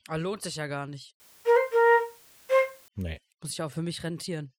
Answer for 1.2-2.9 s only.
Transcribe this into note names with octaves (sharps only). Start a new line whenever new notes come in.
A#4
C5
A#4
C5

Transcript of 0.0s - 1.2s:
Aber lohnt sich ja gar nicht.